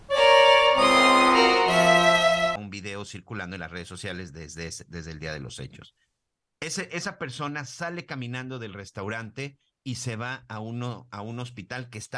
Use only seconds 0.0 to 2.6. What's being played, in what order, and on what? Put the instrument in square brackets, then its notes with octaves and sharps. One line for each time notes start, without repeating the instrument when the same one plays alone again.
[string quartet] A#4 D5 [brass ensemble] C#5
[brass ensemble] C#2 C4 [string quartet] C6 D#6
[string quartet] F#4 A#4
[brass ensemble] F3 [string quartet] E5